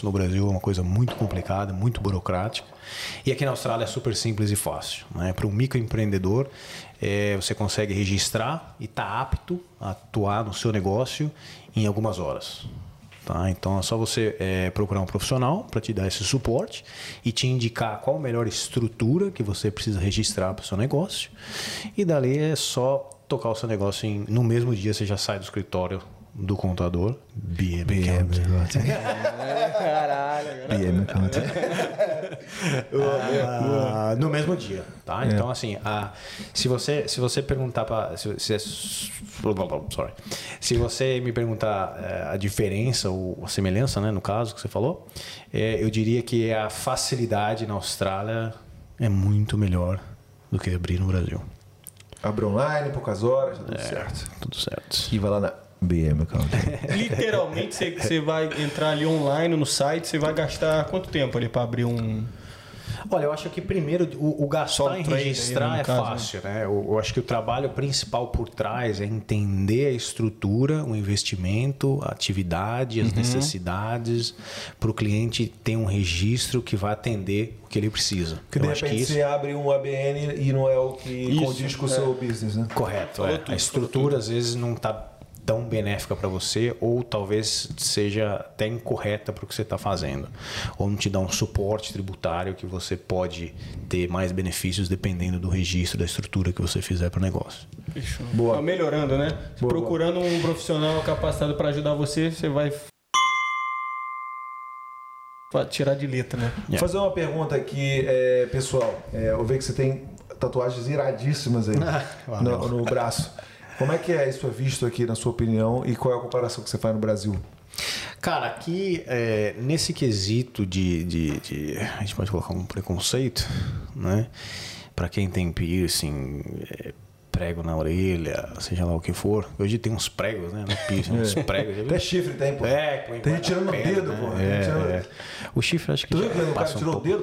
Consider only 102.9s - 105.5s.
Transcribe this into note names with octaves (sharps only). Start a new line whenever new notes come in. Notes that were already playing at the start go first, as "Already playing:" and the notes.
C6 D6 C7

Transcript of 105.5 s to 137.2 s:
tirar de letra, né? Vou fazer uma pergunta aqui, é, pessoal. É, eu vejo que você tem tatuagens iradíssimas aí valeu. no, no braço. Como é que é isso visto aqui, na sua opinião, e qual é a comparação que você faz no Brasil? Cara, aqui é, nesse quesito de, de, de- A gente pode colocar um preconceito, né? Pra quem tem piercing, é, prego na orelha, seja lá o que for. Hoje tem uns pregos, né? No piercing, uns pregos. Até chifre tem, pô. É, põe Tem gente tirando o dedo, né? pô. É, é. O chifre acho que Tu viu já que o cara passa um tirou o dedo